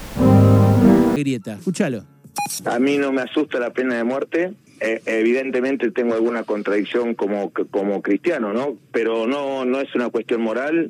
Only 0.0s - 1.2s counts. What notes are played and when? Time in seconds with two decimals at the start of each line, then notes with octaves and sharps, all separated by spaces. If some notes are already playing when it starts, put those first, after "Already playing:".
0.16 D#2 G#2 G3 C4
0.79 E3 G3 A#3 B3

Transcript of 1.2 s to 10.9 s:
grieta. Escúchalo. A mí no me asusta la pena de muerte. Eh, evidentemente tengo alguna contradicción como, como cristiano, ¿no? Pero no, no es una cuestión moral.